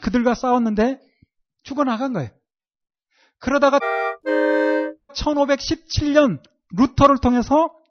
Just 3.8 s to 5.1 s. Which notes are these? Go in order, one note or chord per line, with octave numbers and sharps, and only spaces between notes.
G4 A#4 E5 F5 G5 D6
D#4 G#4 C5 D5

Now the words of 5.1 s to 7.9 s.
1517년 루터를 통해서